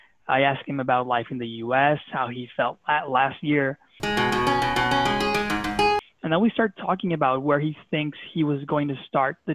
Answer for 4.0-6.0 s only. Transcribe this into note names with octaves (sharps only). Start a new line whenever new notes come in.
G#3
B2
B2
C#4
B2
B2
C#4
G#3
G#4
G#3
G#2
G#2
G#4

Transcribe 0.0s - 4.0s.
I ask him about life in the U.S., how he felt last year